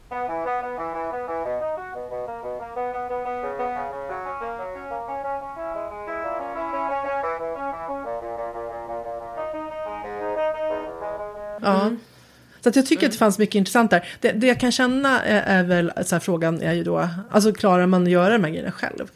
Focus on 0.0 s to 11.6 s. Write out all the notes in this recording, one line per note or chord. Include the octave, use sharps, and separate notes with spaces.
B3
E3
B3
B3
E3
E3
B3
E3
B2
D#4
F#4
B2
B2
A#3
B2
A#3
B3
B3
B3
B3
C#3
B3
C#3
C#3
F#3
C#4
A#3
F#3
C#4
A#3
C#4
C#4
C#4
E4
G#3
G#3
E4
A#2
C#4
E4
C#4
C#4
C#4
E3
E3
C#4
E3
C#4
A#2
A#2
A#2
A#2
A#2
A#2
A#2
A#2
D#4
D#4
D#4
G#3
G#2
D#4
D#4
D#4
E2
E2
G#3
G#3
G#3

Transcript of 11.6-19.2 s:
ja. Mm. Så att jag tycker mm. att det fanns mycket intressant där. Det, det jag kan känna är, är väl, så här, frågan är ju då, alltså klarar man att göra de här grejerna själv?